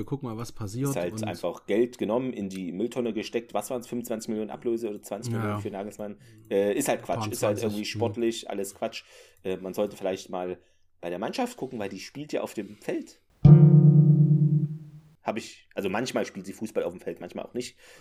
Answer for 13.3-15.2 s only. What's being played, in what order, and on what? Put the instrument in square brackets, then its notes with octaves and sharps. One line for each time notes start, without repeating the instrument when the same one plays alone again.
[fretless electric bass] D3 D#3 F3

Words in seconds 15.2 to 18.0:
Habe ich, also manchmal spielt sie Fußball auf dem Feld, manchmal auch nicht,